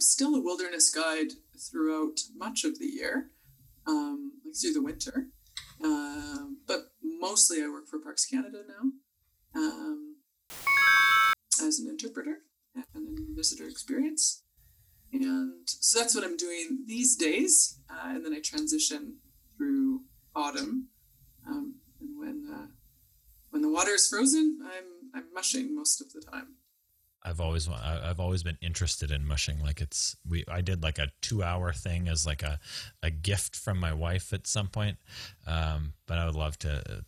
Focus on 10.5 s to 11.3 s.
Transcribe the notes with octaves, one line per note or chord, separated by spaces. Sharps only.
C#6 C#7
G#6
E6
G6
C#6
E6 G6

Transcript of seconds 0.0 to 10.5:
still a wilderness guide throughout much of the year, um, like through the winter. Um, but mostly I work for Parks Canada now um,